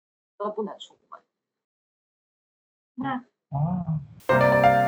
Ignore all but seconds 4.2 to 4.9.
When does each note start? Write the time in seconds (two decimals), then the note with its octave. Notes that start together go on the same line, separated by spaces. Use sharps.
4.29 C3 G3 A#3 C5
4.41 D5
4.52 D5
4.64 F5